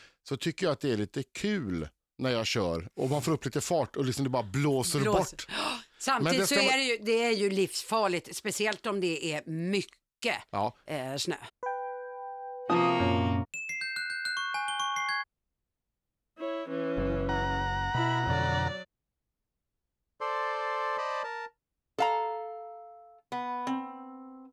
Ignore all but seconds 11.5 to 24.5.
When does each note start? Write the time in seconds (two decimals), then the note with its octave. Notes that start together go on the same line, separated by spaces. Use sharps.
11.63 B4 G5
12.70 C3 F3 A#3 F#4 D#6
13.00 F#2 A#2 C#4
13.54 E7
13.69 C7
13.81 G6
13.96 F#6
14.10 G6
14.25 F#6
14.37 C#6
14.54 G#5
14.68 G7
14.80 C#6
14.96 C7
15.09 G#6
16.38 E4 C#5
16.69 E3 C#4
16.98 F#1
17.29 F#5 A#5
17.94 B2 E4 B5
18.27 F2 B2 D3 F#3 D5
20.21 A4 C5 D5 C6
20.98 C5 D5 D#5 A5 B5
21.24 A#4 A5
21.98 A4 F5 A#5
23.32 B3
23.67 C4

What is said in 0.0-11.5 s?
så tycker jag att det är lite kul när jag kör och man får upp lite fart och liksom det bara blåser Blåser. bort. Samtidigt så är det, ju, det är ju livsfarligt, speciellt om det är mycket Ja, eh, snö.